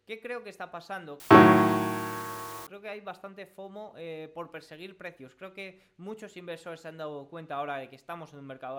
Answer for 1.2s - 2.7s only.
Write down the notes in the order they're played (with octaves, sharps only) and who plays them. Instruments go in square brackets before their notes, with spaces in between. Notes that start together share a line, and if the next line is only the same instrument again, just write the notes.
[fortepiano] A2 D#3 F#3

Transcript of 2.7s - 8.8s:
Creo que hay bastante FOMO eh, por perseguir precios. Creo que muchos inversores se han dado cuenta ahora de que estamos en un mercado